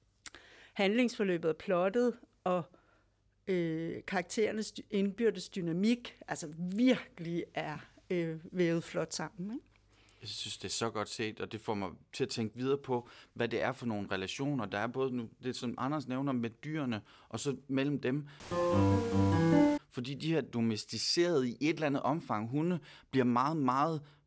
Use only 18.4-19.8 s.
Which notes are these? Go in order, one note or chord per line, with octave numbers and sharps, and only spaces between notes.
F3
G2
A#3
G2
E3
D4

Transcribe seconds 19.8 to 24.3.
Fordi de her domesticeret i et eller andet omfang hunde, bliver meget, meget,